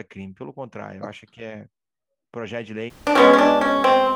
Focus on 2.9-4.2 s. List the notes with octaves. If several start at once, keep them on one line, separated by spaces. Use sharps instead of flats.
D4
B2 G#3 B3 C#4
C#4
D4
C#4
C4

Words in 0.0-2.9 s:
crime. Pelo contrário, eu acho que é projeto de lei,